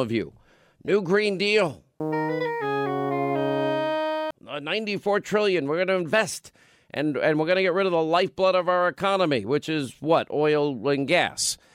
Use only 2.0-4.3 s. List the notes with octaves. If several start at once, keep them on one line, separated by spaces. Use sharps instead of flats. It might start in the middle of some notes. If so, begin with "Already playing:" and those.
Already playing: D#3
A#4
B4
B4
A#4
C#3 G#4
F#4
F4
D#4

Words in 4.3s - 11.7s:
uh, 94 trillion. We're going to invest and and we're going to get rid of the lifeblood of our economy, which is what oil and gas.